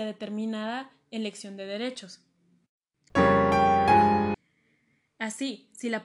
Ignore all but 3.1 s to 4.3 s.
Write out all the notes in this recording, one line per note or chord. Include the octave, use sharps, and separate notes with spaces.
F2 C#3 G3 A#3 C#5
G5
G2 F3 G#3 G#5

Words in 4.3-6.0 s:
Así, si la